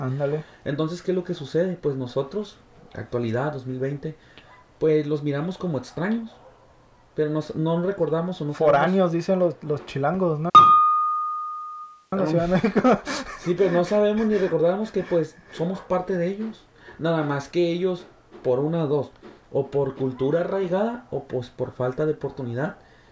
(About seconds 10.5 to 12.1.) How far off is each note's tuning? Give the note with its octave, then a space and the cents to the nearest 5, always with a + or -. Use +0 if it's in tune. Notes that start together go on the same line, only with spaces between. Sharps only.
D#6 -20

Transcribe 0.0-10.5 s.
Ándale. Entonces, ¿qué es lo que sucede? Pues nosotros, actualidad 2020, pues los miramos como extraños. Pero nos- no recordamos o no sabemos- Foráneos, dicen los, los chilangos, ¿no?